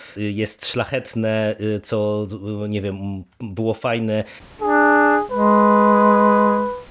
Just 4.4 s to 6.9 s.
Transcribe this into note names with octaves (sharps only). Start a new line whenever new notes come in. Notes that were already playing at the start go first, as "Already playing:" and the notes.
D4 G#4
G#3 B4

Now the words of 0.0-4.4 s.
jest szlachetne, e, co, nie wiem, było fajne